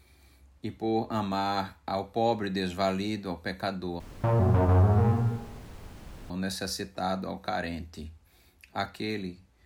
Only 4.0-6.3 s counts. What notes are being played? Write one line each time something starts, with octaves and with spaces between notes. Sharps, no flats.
A#2
F#2
F#2
F#2
G#2
A#2